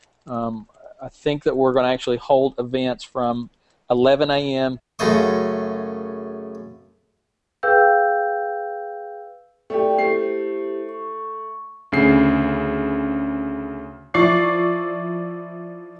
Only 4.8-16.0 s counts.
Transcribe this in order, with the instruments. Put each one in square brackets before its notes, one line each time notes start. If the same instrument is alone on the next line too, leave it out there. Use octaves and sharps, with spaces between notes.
[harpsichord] F#2 C#3 A3 D#5 C#6
[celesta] G#4 B4 F5 G5 E6 G6
[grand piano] A3 G4 [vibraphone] E4 D5 G5
[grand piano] A3 C7 [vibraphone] E4 G4 C5
[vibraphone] C#6
[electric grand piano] D2 C#3 C7
[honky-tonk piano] F3 E4 D5 C#6 C7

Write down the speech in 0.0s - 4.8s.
Um, I think that we're going to actually hold events from 11 a.m.